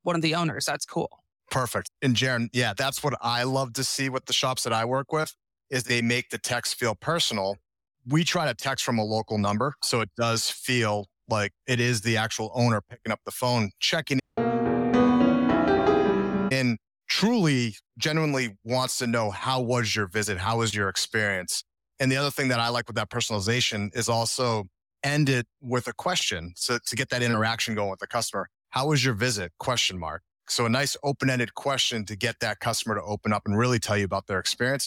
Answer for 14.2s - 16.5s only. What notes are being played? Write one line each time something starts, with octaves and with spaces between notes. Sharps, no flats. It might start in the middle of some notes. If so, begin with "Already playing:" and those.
B2 A#3
E2
G#1 B3
E3 C#4
B1 E4
G4
B1
G#4
G3
G3